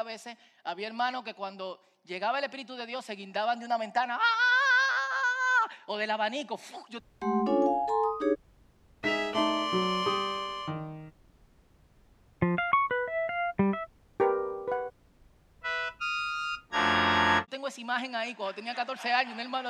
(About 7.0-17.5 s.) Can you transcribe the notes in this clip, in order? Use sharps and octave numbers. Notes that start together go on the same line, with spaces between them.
G#3 A3 G4 F#5 C6
C#4 D4 F4 A4 C#5 G#5
F5 G#5
A4 G#5 A#5 C6
D#6
D4 D#4 G4 G#4 C#5
G#3 D#4 G#4 E5 B6 F7
A3 D#4 D5 E5 C6
F#3
G3 D#6
D#3
F3
F5
C#6
B4
E5
F5
G3
E5
G4 A#4 B4
B4 F#5
B4 E5
D#6 F6
F#2 F3 A3 D4 A#5 G#6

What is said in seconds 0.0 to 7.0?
veces, había hermanos que cuando llegaba el Espíritu de Dios se guindaban de una ventana ¡ah! O del abanico. Yo